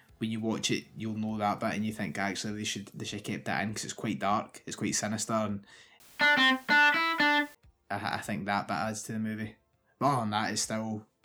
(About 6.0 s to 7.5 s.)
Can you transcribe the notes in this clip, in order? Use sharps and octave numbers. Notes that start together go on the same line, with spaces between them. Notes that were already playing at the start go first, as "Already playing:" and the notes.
D4
C4
D4
E4
D4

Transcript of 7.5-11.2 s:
I, I think that bit adds to the movie. But other than that, it's still